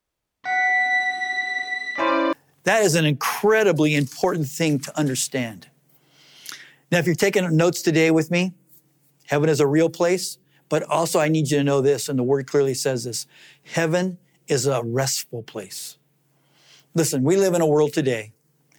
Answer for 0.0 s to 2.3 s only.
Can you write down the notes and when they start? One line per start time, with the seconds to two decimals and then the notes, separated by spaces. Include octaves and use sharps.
0.46 F#5 B6
1.98 C#4 E4 C5 D5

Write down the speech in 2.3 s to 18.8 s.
That is an incredibly important thing to understand. Now, if you're taking notes today with me, heaven is a real place, but also I need you to know this, and the word clearly says this. Heaven is a restful place. Listen, we live in a world today